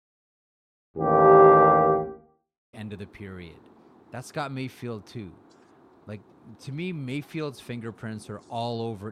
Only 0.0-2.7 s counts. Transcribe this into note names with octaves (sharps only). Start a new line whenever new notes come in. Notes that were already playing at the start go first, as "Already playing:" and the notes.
A1 D#2 A#3 G4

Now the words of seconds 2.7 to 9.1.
end of the period. That's got Mayfield, too. Like, to me, Mayfield's fingerprints are all over.